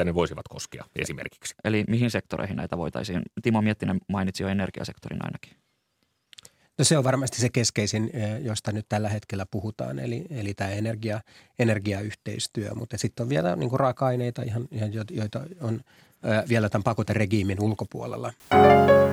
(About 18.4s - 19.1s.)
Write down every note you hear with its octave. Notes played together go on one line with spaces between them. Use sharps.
F#2 C#3 G#3 F#5
D5
F5
C#5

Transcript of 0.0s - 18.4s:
ne voisivat koskea esimerkiksi. Eli mihin sektoreihin näitä voitaisiin? Timo Miettinen mainitsi jo energiasektorin ainakin. No se on varmasti se keskeisin, josta nyt tällä hetkellä puhutaan, eli, eli tämä energia, energiayhteistyö. Mutta sitten on vielä niin kuin raaka-aineita, ihan, ihan, joita on vielä tämän pakoteregiimin ulkopuolella